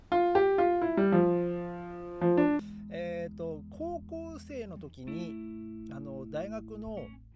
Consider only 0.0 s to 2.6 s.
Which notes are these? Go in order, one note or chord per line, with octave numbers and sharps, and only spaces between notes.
F4
G4
F4
E4
G3
F3
F3
D4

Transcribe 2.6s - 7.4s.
えっ、ー、と高校生の時にあの大学の